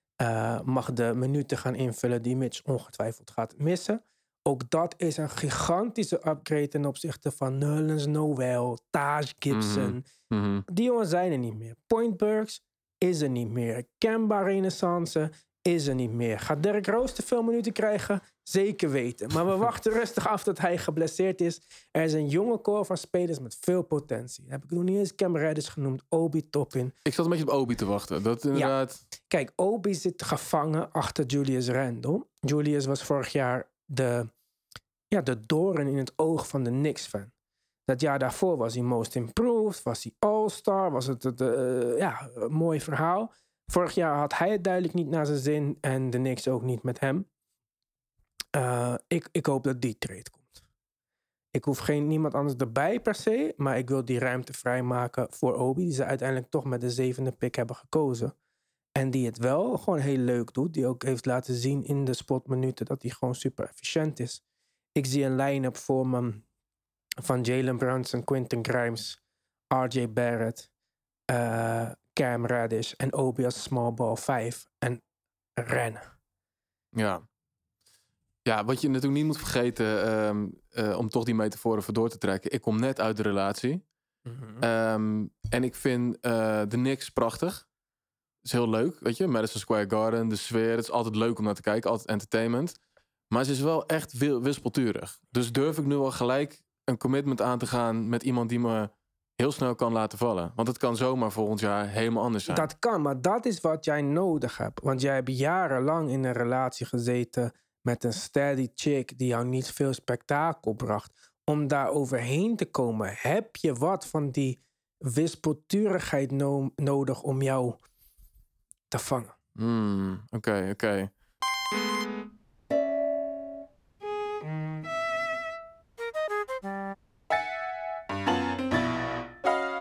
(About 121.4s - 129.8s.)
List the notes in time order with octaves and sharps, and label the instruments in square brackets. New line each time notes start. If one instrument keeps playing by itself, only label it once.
[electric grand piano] G5 [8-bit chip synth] C6
[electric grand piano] G#3 A3 B3
[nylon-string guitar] C#4 D5 E5
[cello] G#4
D#3
E5
[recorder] A#4
D#5
G#4
C5
G3
[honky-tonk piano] E5 F#5 G#5 A6 C#7
G2
F#2 B3 F4 A5 F#7
C4
A#1 B2 E4 A6
C#4 F#4 D#5 F5 B5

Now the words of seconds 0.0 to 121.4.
eh, mag de minuten gaan invullen die Mitch ongetwijfeld gaat missen. Ook dat is een gigantische upgrade ten opzichte van Nerlens Noel, Taj Gibson. Mhm. Die jongens zijn er niet meer. Point Burks is er niet meer. Kemba Renaissance is er niet meer. Gaat Derrick Rose te veel minuten krijgen? Zeker weten. Maar we wachten rustig af dat hij geblesseerd is. Er is een jonge core van spelers met veel potentie. Heb ik nog niet eens Cam Reddish genoemd. Obi Toppin. Ik zat een beetje op Obi te wachten. Dat inderdaad... Kijk, Obi zit gevangen achter Julius Randle. Julius was vorig jaar de, ja, de doorn in het oog van de Knicks-fan. Dat jaar daarvoor was hij most improved, was hij all-star, was het het, eh, ja, een mooi verhaal. Vorig jaar had hij het duidelijk niet naar zijn zin en de Knicks ook niet met hem. Eh, ik, ik hoop dat die trade komt. Ik hoef geen, niemand anders erbij per se, maar ik wil die ruimte vrijmaken voor Obi, die ze uiteindelijk toch met de zevende pick hebben gekozen. En die het wel gewoon heel leuk doet. Die ook heeft laten zien in de spotminuten dat hij gewoon super efficiënt is. Ik zie een line-up voor me van Jalen Brunson, Quentin Grimes, RJ Barrett, eh, Cam Reddish en Obi als small ball 5. En rennen. Ja. Ja, wat je natuurlijk niet moet vergeten, ehm, eh, om toch die metafoor even door te trekken. Ik kom net uit de relatie. Ehm, en ik vind eh, de Knicks prachtig. Het is heel leuk, weet je. Madison Square Garden, de sfeer. Het is altijd leuk om naar te kijken, altijd entertainment. Maar ze is wel echt wispelturig. Dus durf ik nu al gelijk een commitment aan te gaan met iemand die me heel snel kan laten vallen. Want het kan zomaar volgend jaar helemaal anders zijn. Dat kan, maar dat is wat jij nodig hebt. Want jij hebt jarenlang in een relatie gezeten met een steady chick die jou niet veel spektakel bracht. Om daar overheen te komen, heb je wat van die wispelturigheid no- nodig om jou te vangen. Hmm, Oké, oké.